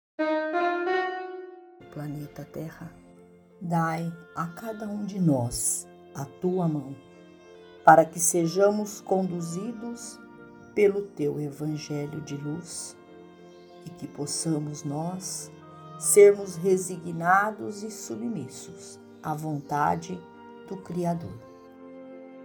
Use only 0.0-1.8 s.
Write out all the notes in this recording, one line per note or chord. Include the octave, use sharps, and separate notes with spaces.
D#4
F4
F#4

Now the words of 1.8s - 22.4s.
planeta Terra, dai a cada um de nós a tua mão, para que sejamos conduzidos pelo teu evangelho de luz e que possamos nós sermos resignados e submissos à vontade do Criador.